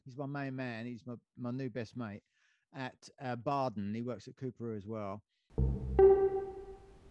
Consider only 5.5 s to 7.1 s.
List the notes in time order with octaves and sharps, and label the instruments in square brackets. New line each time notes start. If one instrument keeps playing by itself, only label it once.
[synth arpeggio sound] C2
G4